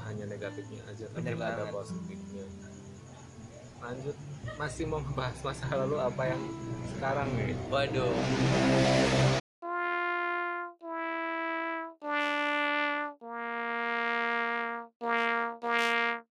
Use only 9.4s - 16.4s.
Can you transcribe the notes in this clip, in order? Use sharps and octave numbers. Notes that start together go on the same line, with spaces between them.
F4
E4
D4
A#3
A#3
A#3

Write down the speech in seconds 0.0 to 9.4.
hanya negatifnya aja, tapi Bener ada banget. positifnya. Lanjut, masih mau membahas masa lalu apa yang sekarang nih? waduh